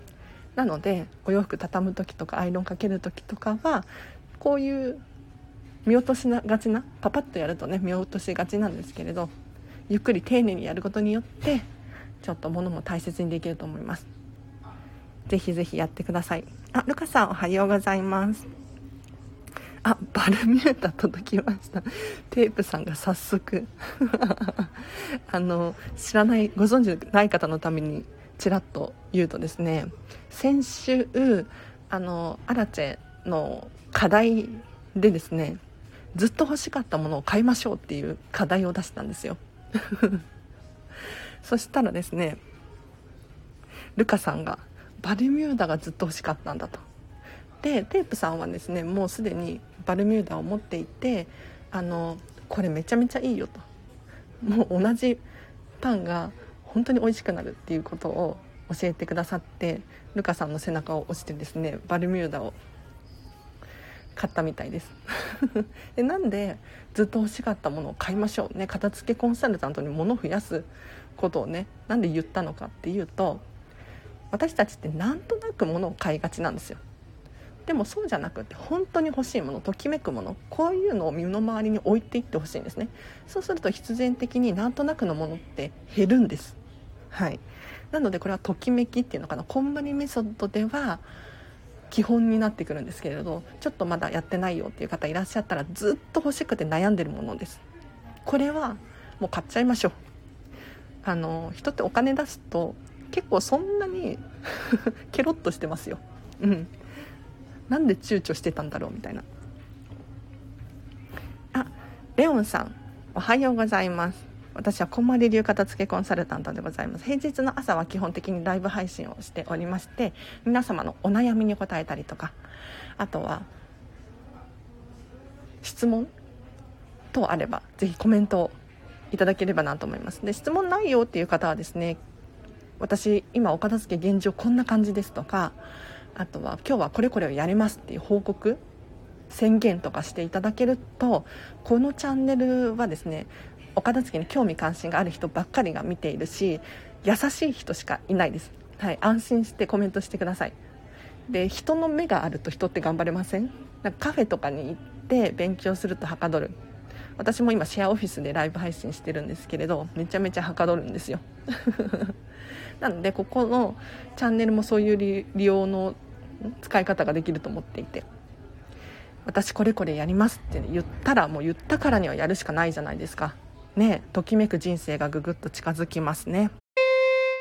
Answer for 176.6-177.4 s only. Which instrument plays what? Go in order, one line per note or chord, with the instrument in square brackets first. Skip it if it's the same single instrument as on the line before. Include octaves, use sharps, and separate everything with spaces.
[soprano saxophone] C5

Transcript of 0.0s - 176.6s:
なのでお洋服畳む時とかアイロンかける時とかはこういう見落としながちなパパッとやるとね見落としがちなんですけれどゆっくり丁寧にやることによってちょっと物も大切にできると思います。ぜひぜひやってください。あルカさんおはようございます。あバルミューダ届きました。テープさんが早速あの知らないご存知ない方のためにちらっと言うとですね先週あのアラチェの課題でですねずっと欲しかったものを買いましょうっていう課題を出したんですよ。そしたらですねルカさんがバルミューダがずっと欲しかったんだと。でテープさんはですねもうすでにバルミューダを持っていてあのこれめちゃめちゃいいよと。もう同じパンが本当に美味しくなるっていうことを教えてくださってルカさんの背中を押してですねバルミューダを買ったみたいです。でなんでずっと欲しかったものを買いましょうね。片付けコンサルタントに物を増やすことをねなんで言ったのかっていうと私たちってなんとなく物を買いがちなんですよ。でもそうじゃなくて本当に欲しいものときめくものこういうのを身の回りに置いていってほしいんですね。そうすると必然的になんとなくのものって減るんです。はい。なのでこれはときめきっていうのかな。こんまりメソッドでは基本になってくるんですけれどちょっとまだやってないよっていう方いらっしゃったらずっと欲しくて悩んでるものです。これはもう買っちゃいましょう。あの人ってお金出すと結構そんなにケロッとしてますよ。うん。なんで躊躇してたんだろうみたいな。あレオンさんおはようございます。私はこんまり流片付けコンサルタントでございます。平日の朝は基本的にライブ配信をしておりまして皆様のお悩みに答えたりとかあとは質問等あればぜひコメントをいただければなと思います。で質問内容っていう方はですね私今お片付け現状こんな感じですとかあとは今日はこれこれをやりますっていう報告宣言とかしていただけるとこのチャンネルはですねお片付けに興味関心がある人ばっかりが見ているし優しい人しかいないです、はい、安心してコメントしてください。で人の目があると人って頑張れません？なんかカフェとかに行って勉強するとはかどる。私も今シェアオフィスでライブ配信してるんですけれどめちゃめちゃはかどるんですよ。なのでここのチャンネルもそういう利用の使い方ができると思っていて私これこれやりますって言ったらもう言ったからにはやるしかないじゃないですか。ねときめく人生がぐぐっと近づきますね。